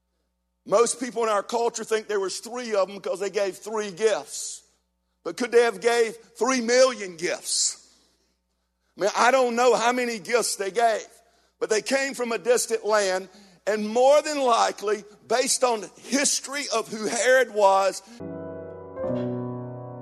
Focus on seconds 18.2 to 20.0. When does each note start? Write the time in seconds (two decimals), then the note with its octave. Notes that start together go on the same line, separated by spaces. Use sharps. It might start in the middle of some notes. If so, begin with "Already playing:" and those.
Already playing: F#2 E3 G3 B4
18.96 C5
19.03 B2 F#3 D5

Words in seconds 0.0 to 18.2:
Most people in our culture think there was three of them because they gave three gifts. But could they have gave three million gifts? I mean, I don't know how many gifts they gave, but they came from a distant land, and more than likely, based on history of who Herod was